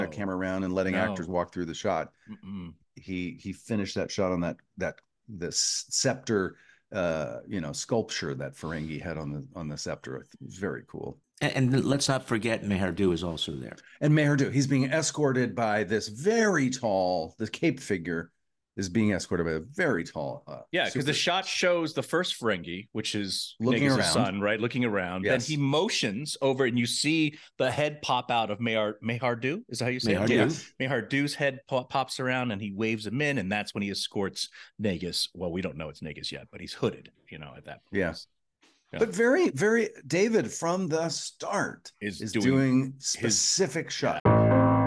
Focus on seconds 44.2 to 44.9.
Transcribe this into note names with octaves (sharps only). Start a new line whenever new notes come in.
A1
C4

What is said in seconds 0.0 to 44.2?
a camera around and letting no. actors walk through the shot. Mm-mm. He he finished that shot on that that the scepter uh you know sculpture that Ferengi had on the on the scepter. Very cool. And, and let's not forget Maihar'du is also there. And Maihar'du, he's being escorted by this very tall, the cape figure is being escorted by a very tall. Uh, yeah, because the shot shows the first Ferengi, which is looking around, son, right, looking around. Yes. Then he motions over, and you see the head pop out of Mayar Maihar'du. Is that how you say Maihar'du. it? Yeah. Maihar'du's head pops around, and he waves him in, and that's when he escorts Nagus. Well, we don't know it's Nagus yet, but he's hooded, you know, at that point. Yes. Yeah. But very, very David from the start is, is doing, doing, specific his, shots.